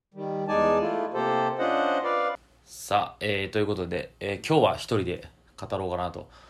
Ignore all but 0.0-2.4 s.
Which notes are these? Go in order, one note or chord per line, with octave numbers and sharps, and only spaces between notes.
D#3 G3
E2 G#3 D#4 D5 G#5 A5
A3 E4 F4
C3 A#3 G4 A4 C5
C#4 D4 F4 C5 D#5 F#5
B4 D5 F5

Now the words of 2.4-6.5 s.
さあ、えー、ということで、えー今日は一人で語ろうかなと